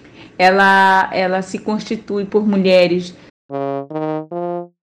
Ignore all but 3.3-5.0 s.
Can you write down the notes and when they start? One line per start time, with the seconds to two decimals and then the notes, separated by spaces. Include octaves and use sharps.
3.51 C#3
3.91 D#3
4.31 F3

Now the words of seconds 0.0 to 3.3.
ela, ela se constitui por mulheres